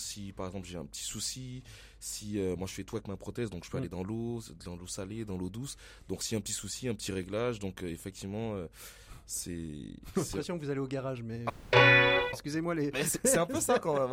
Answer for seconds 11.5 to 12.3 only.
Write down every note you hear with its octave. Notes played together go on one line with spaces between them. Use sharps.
B2 C#4 B4